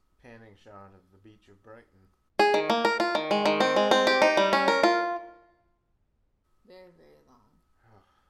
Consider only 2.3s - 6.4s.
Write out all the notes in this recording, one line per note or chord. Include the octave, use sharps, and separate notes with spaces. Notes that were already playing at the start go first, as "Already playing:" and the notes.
G#4
D#3
A#3
A#4
F4
D#3
G#3
D#3
C4
G#3
C4
G4
D#4
G3
C#4
A#4
F4